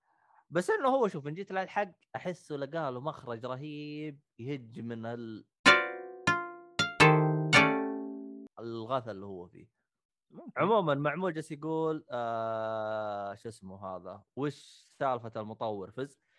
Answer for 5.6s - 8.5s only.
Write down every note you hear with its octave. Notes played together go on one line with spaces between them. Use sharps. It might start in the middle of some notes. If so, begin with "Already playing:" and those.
F4 F#4 B4 C5 D5 F5
F4
F5
D#3 E4 G4 A4 C5
A3 C#4 G4 D5 F5 F#5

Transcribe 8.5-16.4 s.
الغث اللي هو فيه. عموما معمول جالس يقول آه شو اسمه هذا؟ وش سالفة المطور فز؟